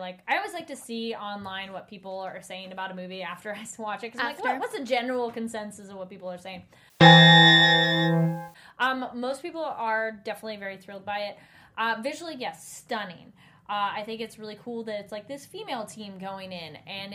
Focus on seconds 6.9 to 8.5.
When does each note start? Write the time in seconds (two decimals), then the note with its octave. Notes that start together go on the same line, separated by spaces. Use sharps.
7.01 E3 C5 G5 G#5 A6 A#6